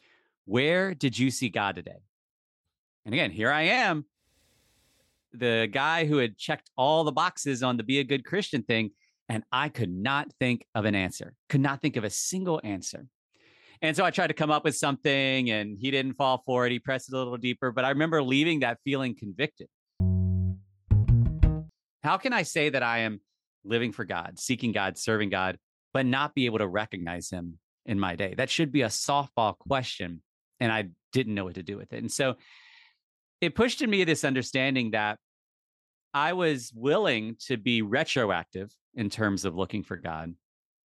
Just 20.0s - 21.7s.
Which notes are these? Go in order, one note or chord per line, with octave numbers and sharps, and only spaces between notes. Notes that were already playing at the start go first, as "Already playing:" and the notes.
Already playing: F#2
G#2
A#2
D#3
D#3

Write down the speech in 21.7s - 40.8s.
How can I say that I am living for God, seeking God, serving God, but not be able to recognize him in my day? That should be a softball question. And I didn't know what to do with it. And so it pushed in me this understanding that I was willing to be retroactive in terms of looking for God.